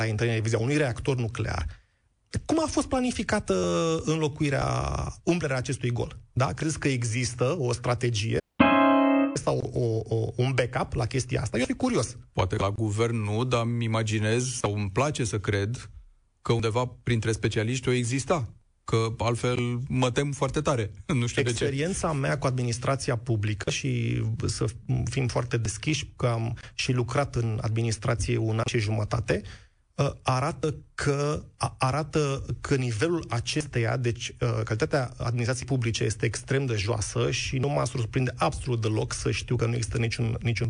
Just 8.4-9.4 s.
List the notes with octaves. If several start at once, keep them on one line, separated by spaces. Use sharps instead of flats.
C#4 D#4 C5 E5 G#5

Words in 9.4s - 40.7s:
sau o, o, un backup la chestia asta? Eu fi curios. Poate la guvern nu, dar îmi imaginez sau îmi place să cred că undeva printre specialiști o exista că altfel mă tem foarte tare. Nu știu Experiența de ce. mea cu administrația publică și să fim foarte deschiși, că am și lucrat în administrație un an și jumătate, ă, arată că, arată că nivelul acesteia, deci ă, calitatea administrației publice este extrem de joasă și nu mă surprinde absolut deloc să știu că nu există niciun, niciun